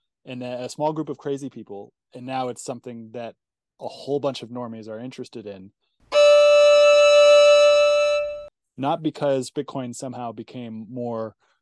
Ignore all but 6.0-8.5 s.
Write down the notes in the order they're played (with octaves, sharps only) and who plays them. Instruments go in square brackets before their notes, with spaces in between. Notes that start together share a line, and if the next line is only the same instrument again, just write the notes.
[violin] D5 E6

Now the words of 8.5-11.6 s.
not because bitcoin somehow became more